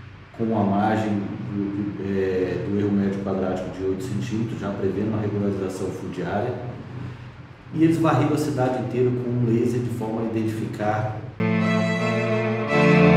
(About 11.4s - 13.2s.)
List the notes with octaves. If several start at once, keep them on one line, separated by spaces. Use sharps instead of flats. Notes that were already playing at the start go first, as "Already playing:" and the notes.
Already playing: A2 F3 A3
E5
A#2 A3
F2 D3 F3 A3 E5